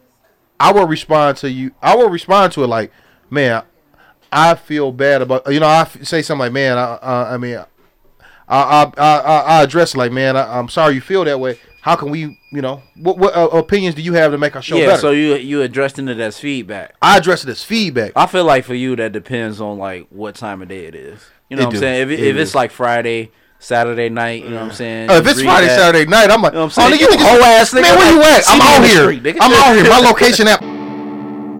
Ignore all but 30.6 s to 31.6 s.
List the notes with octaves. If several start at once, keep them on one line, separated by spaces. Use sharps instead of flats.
G#3 A3 D4 F#4